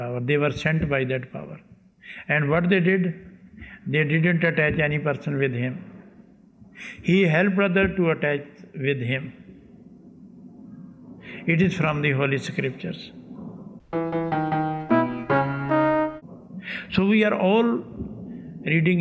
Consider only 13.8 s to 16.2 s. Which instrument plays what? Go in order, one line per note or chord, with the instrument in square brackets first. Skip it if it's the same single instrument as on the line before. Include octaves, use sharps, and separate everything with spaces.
[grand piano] E3
E3
D#3
D#3
[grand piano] B2 [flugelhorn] E4
[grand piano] C#3 [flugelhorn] C#4
[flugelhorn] D#4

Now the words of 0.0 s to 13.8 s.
power. They were sent by that power. And what they did, they didn't attach any person with him. He helped brother to attach with him. It is from the Holy Scriptures.